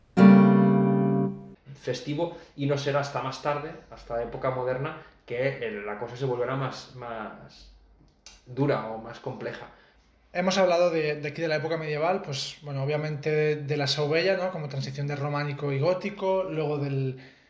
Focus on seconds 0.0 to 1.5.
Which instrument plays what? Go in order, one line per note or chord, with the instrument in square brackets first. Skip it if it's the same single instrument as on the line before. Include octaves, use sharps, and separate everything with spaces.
[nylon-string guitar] C#3 G3 A3 A#3 C4